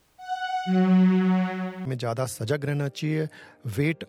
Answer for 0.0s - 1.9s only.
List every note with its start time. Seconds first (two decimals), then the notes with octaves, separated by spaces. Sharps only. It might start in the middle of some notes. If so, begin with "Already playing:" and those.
0.17 F#5
0.65 F#3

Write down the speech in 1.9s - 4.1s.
में ज़्यादा सजग रहना चाहिए। वेट